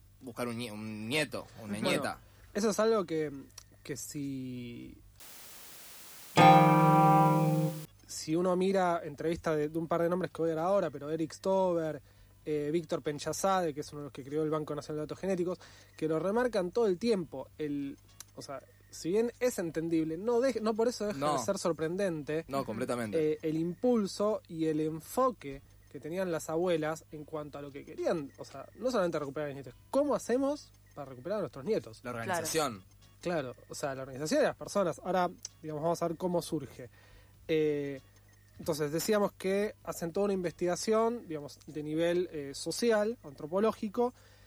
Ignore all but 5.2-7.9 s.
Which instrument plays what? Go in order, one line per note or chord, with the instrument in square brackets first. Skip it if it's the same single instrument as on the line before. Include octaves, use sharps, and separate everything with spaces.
[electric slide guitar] D#3 [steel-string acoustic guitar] F3 G5 [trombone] G3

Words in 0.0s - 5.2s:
buscar un, nie- un nieto, una Bueno, nieta. Eso es algo que, que si